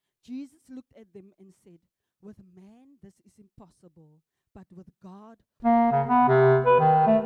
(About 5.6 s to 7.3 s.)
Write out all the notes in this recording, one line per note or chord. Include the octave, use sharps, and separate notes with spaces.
A#3
C#3
B3
C3
B4
D#3
A3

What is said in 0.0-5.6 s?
Jesus looked at them and said, With man this is impossible, but with God